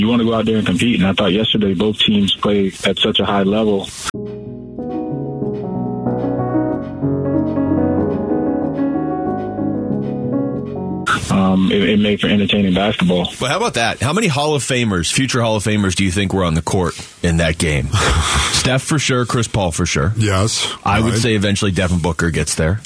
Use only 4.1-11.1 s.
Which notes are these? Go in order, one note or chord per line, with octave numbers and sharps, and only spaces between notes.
B1 G#3
B2
D#2 B3
F#4
D#4
C#3
B3
B1 G#3
F#3
B2
G#3
B1 B3
C#4
B2 F#4
F#4
D#4
F#1 C#4
F#2 C#3
C#4
F#1 D#4
C#4
F#2 D#3
B3
D#2 G#3
G#3
D#3 B3
C#4
D#2 C#4
C#4
D#3 F#4
F#4
G#1 F#4
G#2 D#3 C#4
B3
C#2 G#3
B3
B2 B3
C#4
B3
F#1 G#3
F#3
D#3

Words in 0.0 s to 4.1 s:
You want to go out there and compete. And I thought yesterday both teams played at such a high level.